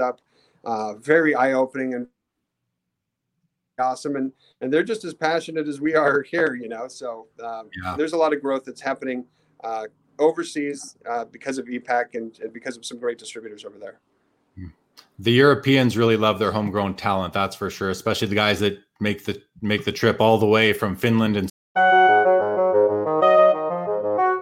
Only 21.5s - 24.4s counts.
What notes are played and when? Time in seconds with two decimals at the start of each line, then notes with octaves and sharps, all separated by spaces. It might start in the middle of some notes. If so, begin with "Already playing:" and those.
21.75 F#3 F#5
21.92 F#3
22.08 G#2
22.24 F#3
22.40 G#2
22.57 F#3
22.73 G#2
22.88 G#2
23.05 D#3
23.20 F#3 D#5
23.37 F#3
23.53 D#3
23.69 F3
23.86 G#2
24.02 G#2
24.18 F#4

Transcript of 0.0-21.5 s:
up. very eye opening and awesome, and and they're just as passionate as we are here, you know. So um, yeah. there's a lot of growth that's happening overseas uh, because of e-Pack and, and, because of some great distributors over there. The Europeans really love their homegrown talent, that's for sure. Especially the guys that make the make the trip all the way from Finland and